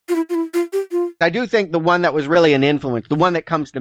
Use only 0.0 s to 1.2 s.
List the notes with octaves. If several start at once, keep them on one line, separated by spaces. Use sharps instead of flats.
F4
E4
F4
E4
F4
G4
F4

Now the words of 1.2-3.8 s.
I do think the one that was really an influence, the one that comes to